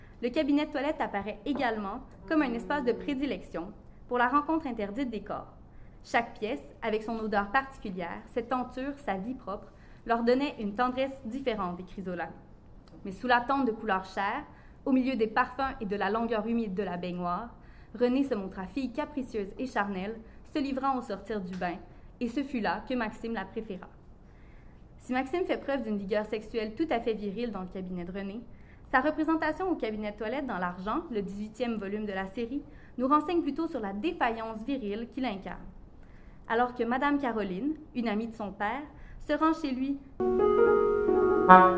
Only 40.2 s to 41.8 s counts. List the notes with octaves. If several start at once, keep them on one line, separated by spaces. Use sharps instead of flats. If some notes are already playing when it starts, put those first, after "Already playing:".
Already playing: A#3 F#4
G#4
A#4
G#4
F#4
G#4
F#4
G#4
F#4
F#3 F4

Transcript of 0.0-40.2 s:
le cabinet de toilette apparaît également comme un espace de prédilection pour la rencontre interdite des corps. Chaque pièce, avec son odeur particulière, cette tenture, sa vie propre, leur donnait une tendresse différente des chrysolas. Mais sous la tente de couleur chair, au milieu des parfums et de la longueur humide de la baignoire, Renée se montra fille capricieuse et charnelle, se livrant au sortir du bain, et ce fut là que Maxime la préféra. Si Maxime fait preuve d'une vigueur sexuelle tout à fait virile dans le cabinet de René, sa représentation au cabinet de toilette dans l'Argent, le 18e volume de la série, nous renseigne plutôt sur la défaillance virile qu'il incarne. Alors que Madame Caroline, une amie de son père, se rend chez lui